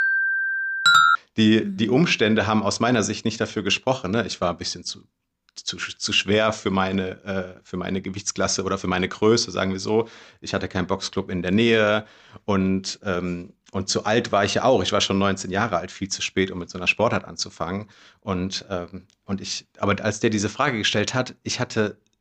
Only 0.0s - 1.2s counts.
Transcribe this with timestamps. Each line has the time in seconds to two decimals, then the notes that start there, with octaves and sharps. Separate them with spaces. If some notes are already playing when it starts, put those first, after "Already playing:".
Already playing: G6
0.86 F6
0.95 E6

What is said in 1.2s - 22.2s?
Die, mhm. die Umstände haben aus meiner Sicht nicht dafür gesprochen. Ne? Ich war ein bisschen zu, zu, zu schwer für meine, äh, für meine Gewichtsklasse oder für meine Größe, sagen wir so. Ich hatte keinen Boxclub in der Nähe und ähm, und zu alt war ich ja auch. Ich war schon 19 Jahre alt, viel zu spät, um mit so einer Sportart anzufangen. Und, ähm, und ich, aber als der diese Frage gestellt hat, ich hatte